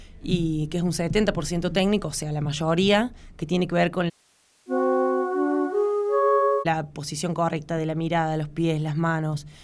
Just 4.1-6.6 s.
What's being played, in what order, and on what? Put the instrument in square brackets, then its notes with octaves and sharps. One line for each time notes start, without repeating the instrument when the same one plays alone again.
[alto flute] C4 [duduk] F#4
[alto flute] D4
G#4
[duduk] C#5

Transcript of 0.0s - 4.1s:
y que es un 70% técnico, o sea, la mayoría, que tiene que ver con